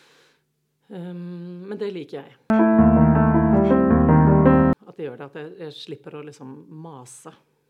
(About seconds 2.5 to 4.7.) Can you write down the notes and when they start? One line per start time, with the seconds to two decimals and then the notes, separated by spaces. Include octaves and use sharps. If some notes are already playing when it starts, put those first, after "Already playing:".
Already playing: A3
2.59 E4
2.78 D#2
2.96 D#3
3.15 A3
3.34 E4
3.53 G3
3.70 C4
3.90 D#2
4.08 D#3
4.27 G3
4.45 C4